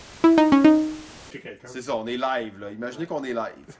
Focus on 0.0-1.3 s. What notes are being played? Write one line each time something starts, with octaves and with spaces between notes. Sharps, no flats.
E4
D#4
C#4
D#4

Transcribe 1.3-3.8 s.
chez quelqu'un. c'est ça, on est live là. Imaginez qu'on est live.